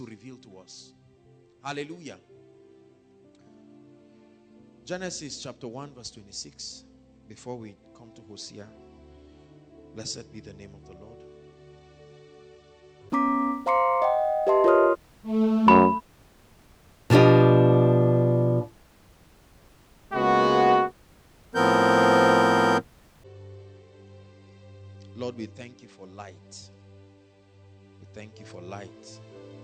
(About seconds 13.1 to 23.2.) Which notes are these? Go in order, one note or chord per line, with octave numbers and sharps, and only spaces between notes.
B3 C#4 A#5 D6 B6
C5 F5 A#5 C6 D6 C#7
D#5 F#5 G5
G4 B4 D#5 E5 A5 C6
F4 A#4 C#5 C6 D#6 F6
A3
F#2 B5
B2 F3 D4 G4 D#5
C#2 G#3 A#3 B3 F#4
A2 F3 B3 C4 A#4 G6